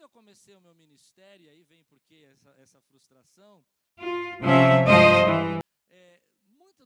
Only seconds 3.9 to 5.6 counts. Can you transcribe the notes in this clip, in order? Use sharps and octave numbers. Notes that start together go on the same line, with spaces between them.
F4
C3 F3 C#4 E5
G2 F3 G#3 C5 D#5
E3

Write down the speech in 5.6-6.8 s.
é, muito